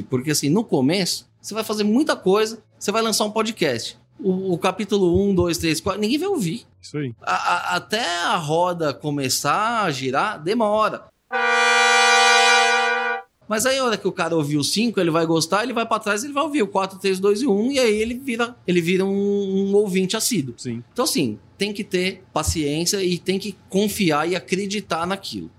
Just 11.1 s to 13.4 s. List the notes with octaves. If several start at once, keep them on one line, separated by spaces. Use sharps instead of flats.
A#3 B4 G5